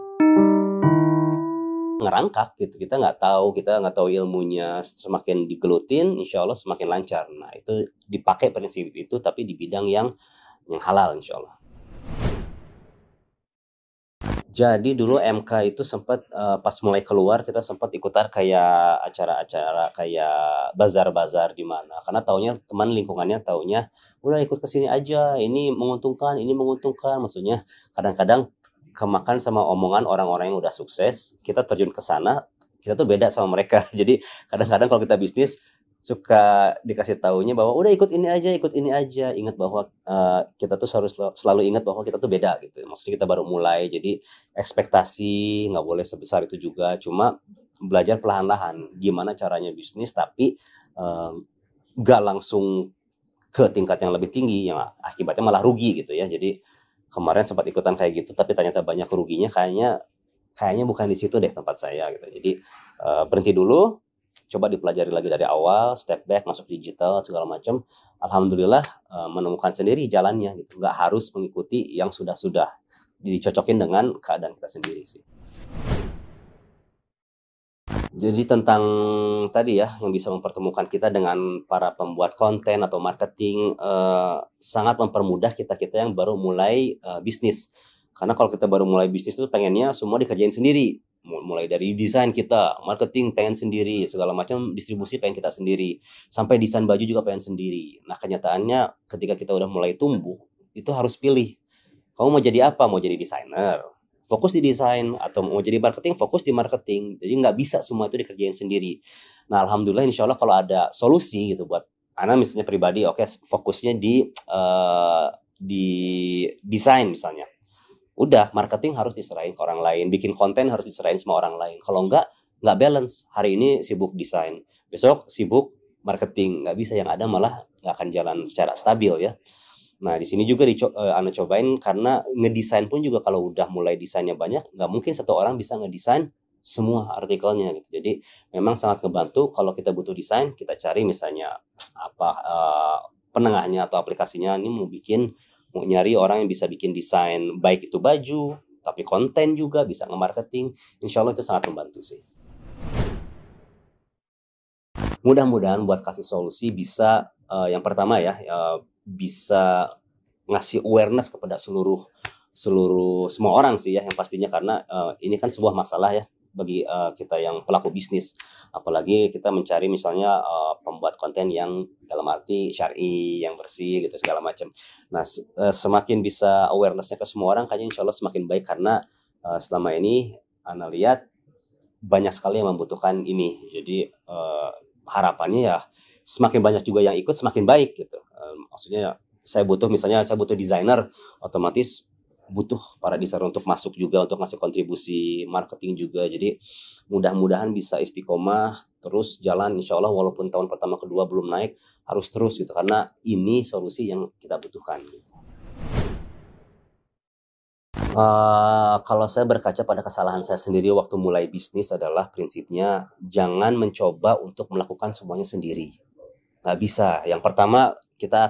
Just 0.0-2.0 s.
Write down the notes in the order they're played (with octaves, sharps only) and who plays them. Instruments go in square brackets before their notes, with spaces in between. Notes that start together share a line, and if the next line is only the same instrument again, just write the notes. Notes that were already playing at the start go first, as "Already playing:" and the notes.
Already playing: [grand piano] G4
[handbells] D#4
[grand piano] G3
[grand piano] D#3 [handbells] E4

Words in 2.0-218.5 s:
ngerangkak gitu kita nggak tahu kita nggak tahu ilmunya semakin digelutin insya Allah semakin lancar nah itu dipakai prinsip itu tapi di bidang yang yang halal insya Allah jadi dulu MK itu sempat uh, pas mulai keluar kita sempat ikutan kayak acara-acara kayak bazar-bazar di mana. Karena taunya teman lingkungannya taunya udah ikut ke sini aja ini menguntungkan ini menguntungkan. Maksudnya kadang-kadang kemakan sama omongan orang-orang yang udah sukses kita terjun ke sana kita tuh beda sama mereka. Jadi kadang-kadang kalau kita bisnis suka dikasih taunya bahwa udah ikut ini aja, ikut ini aja. Ingat bahwa uh, kita tuh harus selalu ingat bahwa kita tuh beda gitu. Maksudnya kita baru mulai, jadi ekspektasi nggak boleh sebesar itu juga. Cuma belajar perlahan-lahan gimana caranya bisnis, tapi uh, nggak langsung ke tingkat yang lebih tinggi, yang akibatnya malah rugi gitu ya. Jadi kemarin sempat ikutan kayak gitu, tapi ternyata banyak ruginya. Kayaknya kayaknya bukan di situ deh tempat saya gitu. Jadi uh, berhenti dulu, coba dipelajari lagi dari awal, step back, masuk digital segala macam. Alhamdulillah uh, menemukan sendiri jalannya gitu. Nggak harus mengikuti yang sudah-sudah. Dicocokin dengan keadaan kita sendiri sih. Jadi tentang tadi ya yang bisa mempertemukan kita dengan para pembuat konten atau marketing uh, sangat mempermudah kita kita yang baru mulai uh, bisnis. Karena kalau kita baru mulai bisnis itu pengennya semua dikerjain sendiri mulai dari desain kita, marketing pengen sendiri, segala macam distribusi pengen kita sendiri, sampai desain baju juga pengen sendiri. Nah kenyataannya ketika kita udah mulai tumbuh, itu harus pilih. Kamu mau jadi apa? Mau jadi desainer, fokus di desain, atau mau jadi marketing, fokus di marketing. Jadi nggak bisa semua itu dikerjain sendiri. Nah alhamdulillah insya Allah kalau ada solusi gitu buat anak misalnya pribadi, oke okay, fokusnya di uh, di desain misalnya udah marketing harus diserahin ke orang lain bikin konten harus diserahin sama orang lain. Kalau enggak nggak balance. Hari ini sibuk desain besok sibuk marketing. Nggak bisa yang ada malah nggak akan jalan secara stabil ya. Nah di sini juga dico uh, cobain karena ngedesain pun juga kalau udah mulai desainnya banyak nggak mungkin satu orang bisa ngedesain semua artikelnya gitu. Jadi memang sangat ngebantu kalau kita butuh desain kita cari misalnya apa uh, penengahnya atau aplikasinya. Ini mau bikin mau nyari orang yang bisa bikin desain baik itu baju tapi konten juga bisa nge-marketing. Insya Allah itu sangat membantu sih. Mudah-mudahan buat kasih solusi bisa uh, yang pertama ya uh, bisa ngasih awareness kepada seluruh seluruh semua orang sih ya yang pastinya karena uh, ini kan sebuah masalah ya bagi uh, kita yang pelaku bisnis. Apalagi kita mencari misalnya uh, pembuat konten yang dalam arti syari yang bersih gitu segala macam. Nah uh, semakin bisa awarenessnya ke semua orang kayaknya insya Allah semakin baik. Karena uh, selama ini anda lihat banyak sekali yang membutuhkan ini. Jadi uh, harapannya ya semakin banyak juga yang ikut semakin baik gitu. Uh, maksudnya saya butuh misalnya saya butuh desainer otomatis butuh para desainer untuk masuk juga untuk ngasih kontribusi marketing juga. Jadi mudah-mudahan bisa istiqomah terus jalan insya Allah walaupun tahun pertama kedua belum naik harus terus gitu karena ini solusi yang kita butuhkan gitu. Uh, kalau saya berkaca pada kesalahan saya sendiri waktu mulai bisnis adalah prinsipnya jangan mencoba untuk melakukan semuanya sendiri. Nggak bisa. Yang pertama kita